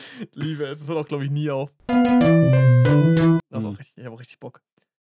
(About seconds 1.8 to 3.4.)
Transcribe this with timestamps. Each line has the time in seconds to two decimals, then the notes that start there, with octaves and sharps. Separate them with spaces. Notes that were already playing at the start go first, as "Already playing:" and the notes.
1.89 B3 F5
2.05 B3
2.21 E3 D5
2.43 C3
2.53 C5
2.64 B2
2.85 D3 B4
3.01 E3
3.17 E3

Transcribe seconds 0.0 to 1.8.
Liebe es. Das hört auch, glaube ich, nie auf.